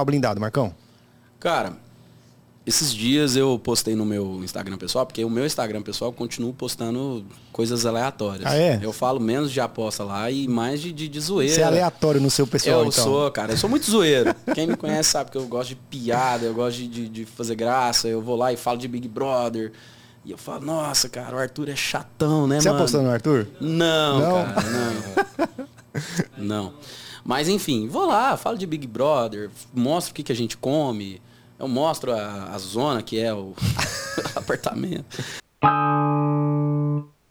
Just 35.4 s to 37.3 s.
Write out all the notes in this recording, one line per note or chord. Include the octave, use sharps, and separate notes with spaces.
D3 G#5 D#6 E6 G6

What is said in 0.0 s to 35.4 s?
blindado, Marcão? Cara, esses dias eu postei no meu Instagram pessoal, porque o meu Instagram pessoal continua postando coisas aleatórias. Ah, é? Eu falo menos de aposta lá e mais de, de, de zoeira. Você é aleatório no seu pessoal, Eu então. sou, cara. Eu sou muito zoeiro. Quem me conhece sabe que eu gosto de piada, eu gosto de, de, de fazer graça. Eu vou lá e falo de Big Brother. E eu falo, nossa, cara, o Arthur é chatão, né, Você mano? Você apostou no Arthur? Não, não, cara, não. não. Mas enfim, vou lá, falo de Big Brother, mostro o que, que a gente come eu mostro a, a zona que é o apartamento.